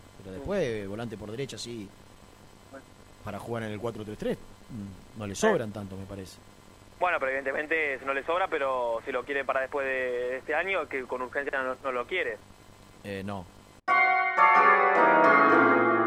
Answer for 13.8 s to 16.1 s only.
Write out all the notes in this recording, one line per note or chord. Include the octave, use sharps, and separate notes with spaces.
F#4 F5 F#5 C6
A4 C#5 D5 F5
G3 F#4 G#4 B4
E3 A#3 D#4 E5
A2 C#4 G#4 C6
A#2 E3 C4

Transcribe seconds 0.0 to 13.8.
Pero después, volante por derecha, sí. Para jugar en el 4-3-3, mm, no le sobran tanto, me parece. Bueno, pero evidentemente no le sobra, pero si lo quiere para después de este año, que con urgencia no, no lo quiere. Eh, no.